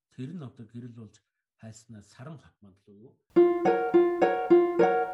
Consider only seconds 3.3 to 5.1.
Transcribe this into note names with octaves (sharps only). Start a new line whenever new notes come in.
F4
A#4 C#5 F#5
F4
A#4 C#5 F#5
F4
A#4 C#5 F#5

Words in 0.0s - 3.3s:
тэр нь одоо гэрэл болж хайснаа саран хот мандал уу